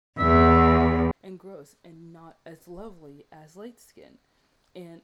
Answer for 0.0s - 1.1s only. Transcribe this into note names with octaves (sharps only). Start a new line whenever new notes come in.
E2 E5